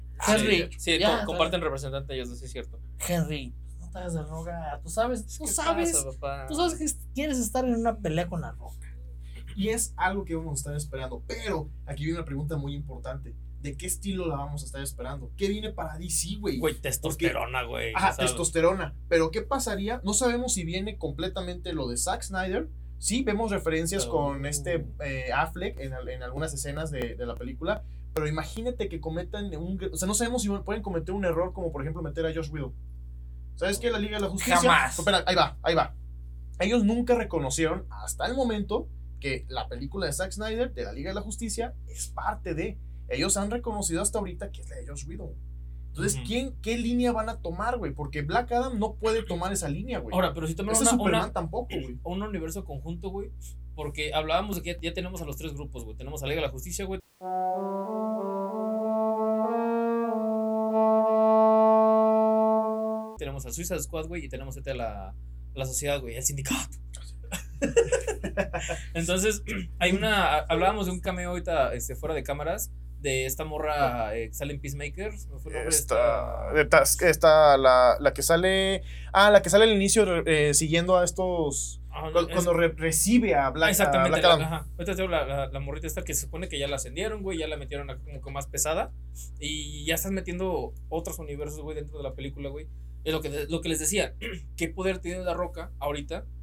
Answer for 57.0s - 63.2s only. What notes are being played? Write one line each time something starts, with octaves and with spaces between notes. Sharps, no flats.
F#3
G3
A3
G3
A3
A3
A3
A#3
A3
A3
A3
A3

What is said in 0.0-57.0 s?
Henry, Sí, sí, ya, co- comparten representante ellos, sí es cierto. Henry, no te hagas de rogar. Tú sabes, tú ¿Qué sabes, pasa, tú sabes que quieres estar en una pelea con La Roca. Y es algo que vamos a estar esperando. Pero aquí viene una pregunta muy importante. ¿De qué estilo la vamos a estar esperando? ¿Qué viene para DC, güey? Güey, testosterona, güey. Ajá, ¿sabes? testosterona. Pero ¿qué pasaría? No sabemos si viene completamente lo de Zack Snyder. Sí, vemos referencias Oh. con este eh, Affleck en, en algunas escenas de, de la película. Pero imagínate que cometan un... O sea, no sabemos si pueden cometer un error como por ejemplo meter a Josh Whedon. ¿Sabes qué? La Liga de la Justicia... Jamás. Espera, ahí va, ahí va. Ellos nunca reconocieron hasta el momento que la película de Zack Snyder de la Liga de la Justicia es parte de... Ellos han reconocido hasta ahorita que es la de Josh Whedon. Entonces. ¿quién, ¿qué línea van a tomar, güey? Porque Black Adam no puede tomar esa línea, güey. Ahora, pero si tomamos una, Superman una- tampoco, güey. un universo conjunto, güey. Porque hablábamos de que ya, ya tenemos a los tres grupos, güey. Tenemos a Liga de la Justicia, güey.